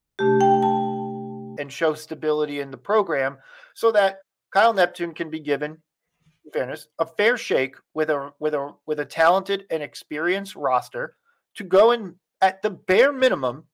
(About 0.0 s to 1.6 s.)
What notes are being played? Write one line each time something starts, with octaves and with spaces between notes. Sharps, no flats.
C3 A3 D4 G4
G5
A5